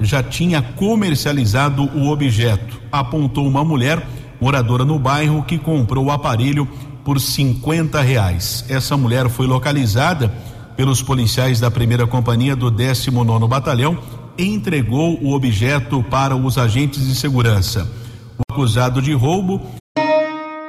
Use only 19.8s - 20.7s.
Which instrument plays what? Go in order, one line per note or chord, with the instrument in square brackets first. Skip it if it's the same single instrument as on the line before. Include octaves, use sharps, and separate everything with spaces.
[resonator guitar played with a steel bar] D#4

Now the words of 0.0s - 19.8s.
já tinha comercializado o objeto. Apontou uma mulher moradora no bairro que comprou o aparelho por 50 reais. Essa mulher foi localizada pelos policiais da primeira companhia do 19 Batalhão entregou o objeto para os agentes de segurança. O acusado de roubo